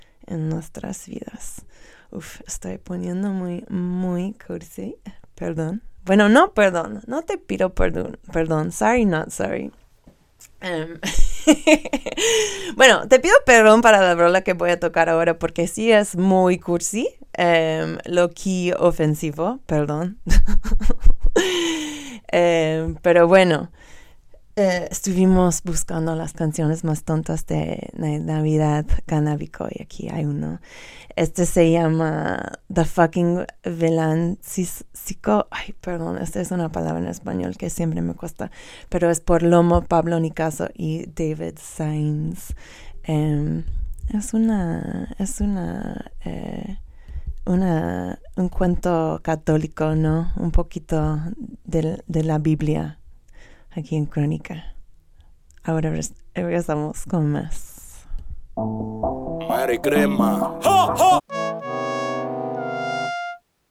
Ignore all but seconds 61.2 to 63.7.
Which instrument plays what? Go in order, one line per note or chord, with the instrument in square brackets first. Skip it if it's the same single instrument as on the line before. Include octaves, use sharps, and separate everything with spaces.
[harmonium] E3 A3 [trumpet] C#5
[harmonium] C3 D#3 B3 [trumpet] C#5
[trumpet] F5